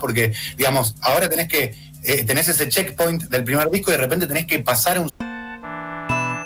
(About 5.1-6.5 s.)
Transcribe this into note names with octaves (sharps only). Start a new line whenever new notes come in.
A#3 C5 F#5 A5
E3 D4
B2 B4 E5 E7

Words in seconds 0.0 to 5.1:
Porque, digamos, ahora tenés que eh, tenés ese checkpoint del primer disco y de repente tenés que pasar a un